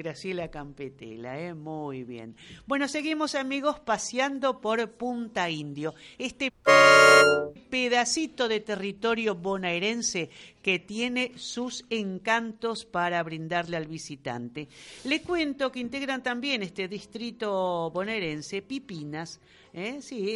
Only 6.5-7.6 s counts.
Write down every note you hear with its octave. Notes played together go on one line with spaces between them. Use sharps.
F#2 D3 C#5 D#5 C6 F6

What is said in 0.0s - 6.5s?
Graciela Campetela, ¿eh? muy bien. Bueno, seguimos amigos paseando por Punta Indio, este